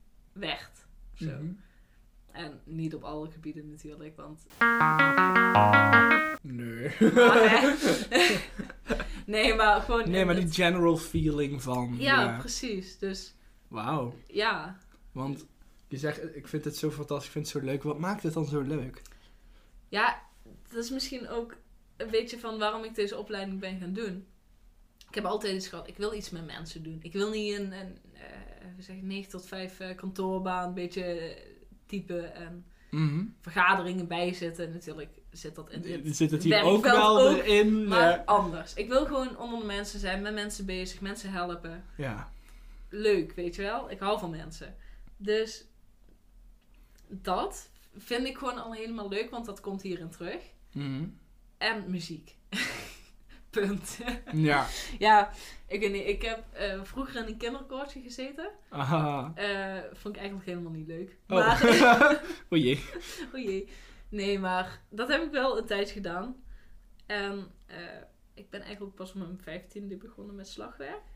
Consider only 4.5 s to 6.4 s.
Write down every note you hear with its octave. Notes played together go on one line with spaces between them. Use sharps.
A#3
D#3
C#4
F#3
A#3
G#2
C#4
A#3
D#4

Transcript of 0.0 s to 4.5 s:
werd. Zo. Mhm. En niet op alle gebieden natuurlijk, want.